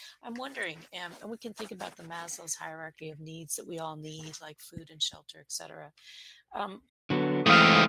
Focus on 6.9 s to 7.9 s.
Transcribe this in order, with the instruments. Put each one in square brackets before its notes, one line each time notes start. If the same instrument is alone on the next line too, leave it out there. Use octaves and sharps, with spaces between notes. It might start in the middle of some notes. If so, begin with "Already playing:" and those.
[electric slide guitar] D3 F#3 B3
[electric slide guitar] E3 G#3 [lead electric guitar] A3 C4 [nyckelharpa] F5 D#6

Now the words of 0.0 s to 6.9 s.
I'm wondering, um, and we can think about the Maslow's hierarchy of needs that we all need, like food and shelter, et cetera. Um,